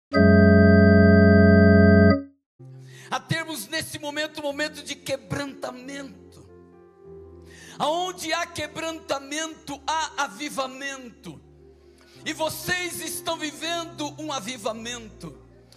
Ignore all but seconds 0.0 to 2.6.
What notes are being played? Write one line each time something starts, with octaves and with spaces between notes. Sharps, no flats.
F#2 F#3 G#3 G#4 E5 G6